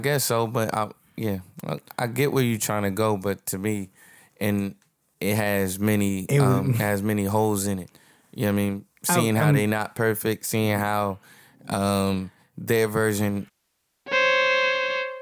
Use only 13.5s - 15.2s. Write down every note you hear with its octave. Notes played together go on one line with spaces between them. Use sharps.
C5 C#5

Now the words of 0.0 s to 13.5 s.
guess so. But I, yeah, I, I get where you're trying to go. But to me, and it has many It um, has many holes in it. You know what I mean? Seeing how I'm- they not perfect, seeing how um, their version